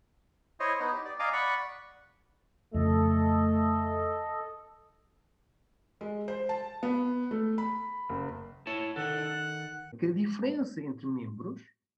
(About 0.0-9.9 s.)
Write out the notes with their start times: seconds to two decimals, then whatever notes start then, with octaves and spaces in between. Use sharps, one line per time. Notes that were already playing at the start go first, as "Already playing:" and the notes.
0.60 E4 C5 C#5 D#5
0.80 B3 D#4
0.92 G4
1.05 D5
1.20 D5 D#5 F5 G#5 A#5 D6
1.33 D5 F#5 B5 C#6
2.74 F2 C#3 A3 A4 D#5
6.01 G#3
6.28 C5
6.49 A5
6.83 B3
7.31 A3
7.58 B5
8.09 F#1
8.67 E4 C#5 A5
8.96 D#3 A4 F#5